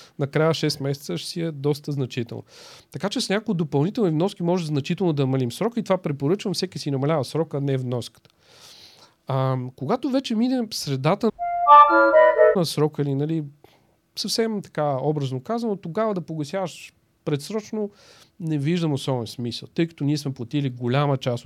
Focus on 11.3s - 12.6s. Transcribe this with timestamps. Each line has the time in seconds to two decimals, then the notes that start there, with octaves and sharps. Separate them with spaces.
11.40 F5
11.66 D5 A5 D6
11.89 E4 C#5 F6
12.13 B4 D5 D#5 B5
12.37 A4 B4 D5 D#5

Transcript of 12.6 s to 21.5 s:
на срока или нали, съвсем така образно казано, тогава да погасяваш предсрочно не виждам особен смисъл, тъй като ние сме платили голяма част